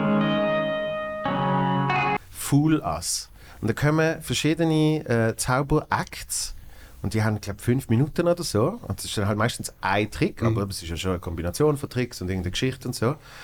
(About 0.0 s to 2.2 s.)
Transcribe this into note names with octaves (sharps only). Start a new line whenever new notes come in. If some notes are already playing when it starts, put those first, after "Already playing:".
Already playing: D#3 G#3 C#4
D#5
C#3 F#3 C#4
F#4
G#4